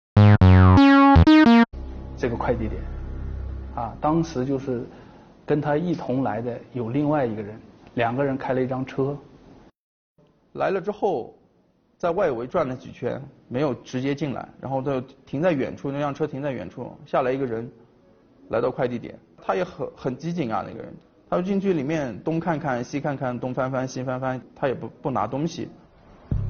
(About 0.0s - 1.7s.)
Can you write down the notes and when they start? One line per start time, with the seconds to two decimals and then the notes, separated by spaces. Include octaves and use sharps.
0.17 G#2
0.41 F#2
0.77 C#4
1.16 E2
1.27 D#4
1.46 A#3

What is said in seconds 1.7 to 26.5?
这个快递点。啊，当时就是跟他一同来的有另外一个人，两个人开了一张车。来了之后，在外围转了几圈，没有直接进来，然后就停在远处，那辆车停在远处，下来一个人，来到快递点，他也很很机警啊，那个人，他就进去里面东看看西看看，东翻翻西翻翻，他也不不拿东西。